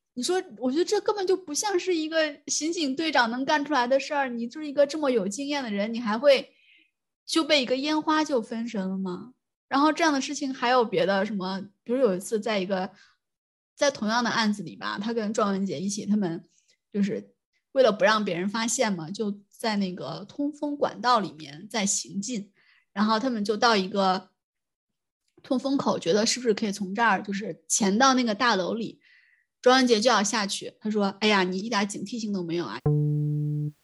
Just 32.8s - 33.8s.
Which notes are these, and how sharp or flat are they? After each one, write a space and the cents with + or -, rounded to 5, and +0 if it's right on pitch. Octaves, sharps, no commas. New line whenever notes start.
D3 +20